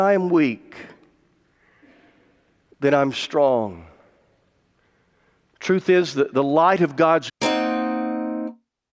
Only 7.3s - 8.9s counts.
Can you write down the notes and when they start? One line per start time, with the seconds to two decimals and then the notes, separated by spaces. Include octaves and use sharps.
7.41 A#3 C4 D#4 F#5